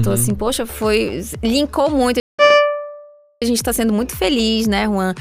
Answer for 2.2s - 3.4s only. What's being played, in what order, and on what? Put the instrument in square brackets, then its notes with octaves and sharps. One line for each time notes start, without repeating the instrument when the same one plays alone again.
[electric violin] D5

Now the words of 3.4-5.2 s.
A gente tá sendo muito feliz, né, Juan?